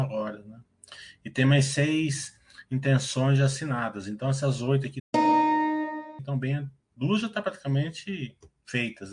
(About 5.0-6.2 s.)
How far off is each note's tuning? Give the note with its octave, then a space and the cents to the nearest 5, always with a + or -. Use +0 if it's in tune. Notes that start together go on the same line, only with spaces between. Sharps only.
D#4 -15